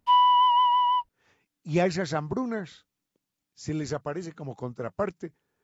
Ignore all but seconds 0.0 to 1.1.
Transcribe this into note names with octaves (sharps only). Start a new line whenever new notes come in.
B5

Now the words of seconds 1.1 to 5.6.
Y a esas hambrunas se les aparece como contraparte